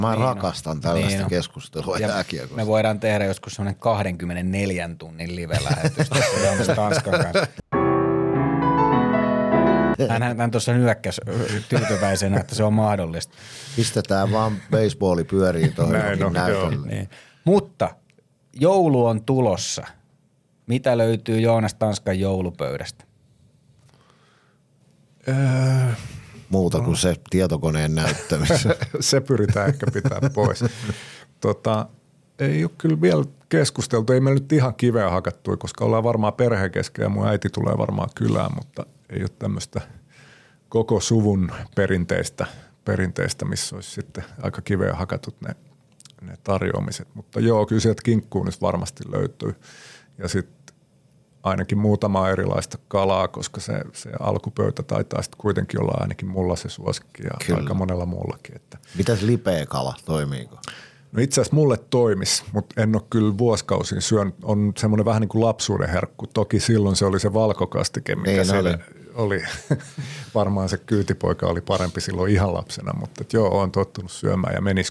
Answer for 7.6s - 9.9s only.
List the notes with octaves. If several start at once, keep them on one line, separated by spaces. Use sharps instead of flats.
E2 C3 E3 G3 C#5 C#6
D2 C#3 E3
B4 B5
A4 A5
B2 G#3 B3 F#4 F#5
E5
D#5
D2 D3 F3 G#3 B3 E4 E5
F#4 F#5